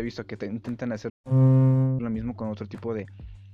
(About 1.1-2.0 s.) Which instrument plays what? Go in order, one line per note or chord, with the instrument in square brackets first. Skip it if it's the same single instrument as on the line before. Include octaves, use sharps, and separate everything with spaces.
[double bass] C3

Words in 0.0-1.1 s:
ha visto que intentan hacer